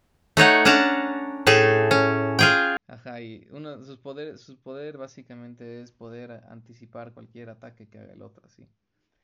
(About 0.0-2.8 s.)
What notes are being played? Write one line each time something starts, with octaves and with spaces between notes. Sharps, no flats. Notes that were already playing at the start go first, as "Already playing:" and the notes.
A3 D#4 C#5 F#5
C#4 D4 F#5 A5 A#5
A2 A3 G#4 A4
C#4
F4 G#4 G5